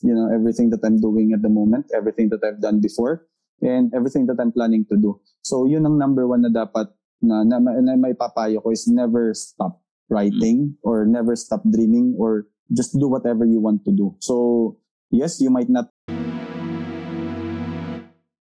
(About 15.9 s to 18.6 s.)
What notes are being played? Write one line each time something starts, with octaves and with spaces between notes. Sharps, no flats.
F#2 E3 A#3 B3 E4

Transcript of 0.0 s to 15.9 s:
you know, everything that I'm doing at the moment, everything that I've done before, and everything that I'm planning to do. So, yun ang number one na dapat na, na, na may papayo ko is never stop writing mm-hmm. or never stop dreaming or just do whatever you want to do. So, yes, you might not